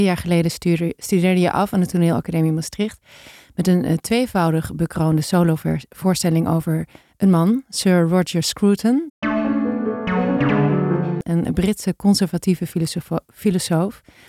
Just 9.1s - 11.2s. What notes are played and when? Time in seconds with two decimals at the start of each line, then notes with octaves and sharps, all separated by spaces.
9.22 A3 D4
9.45 C#4
9.65 B3
9.85 A3
10.07 F#3
10.17 B3
10.28 C#4
10.39 C#3 D4
10.49 D3 G#3
10.69 F#3
10.91 F3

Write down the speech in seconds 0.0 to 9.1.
jaar geleden studeerde, je af aan de Toneelacademie Maastricht. Met een tweevoudig bekroonde solo-voorstelling over een man, Sir Roger Scruton,